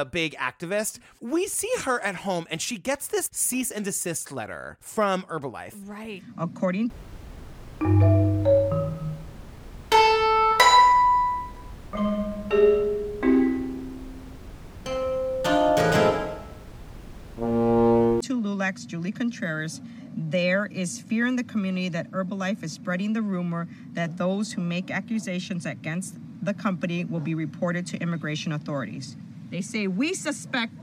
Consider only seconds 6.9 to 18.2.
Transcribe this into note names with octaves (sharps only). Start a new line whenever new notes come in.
G2 D#4
D#4 B4 E5
C#5
D#3
A4
B5
G3 G#3 C6
A3 G4 G#4 D5
C4 E4 F#4 G4
C4
D4 D#4 F4
E2 A2 A#4 B4 D#5
F#2 G#3 A3 C4 E4 A#4
A#2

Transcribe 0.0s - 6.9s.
big activist, we see her at home and she gets this cease and desist letter from Herbalife. Right. According